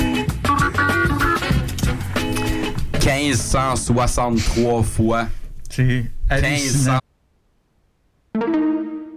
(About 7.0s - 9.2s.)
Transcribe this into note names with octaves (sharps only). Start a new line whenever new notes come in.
A3
A#3
E4
D#4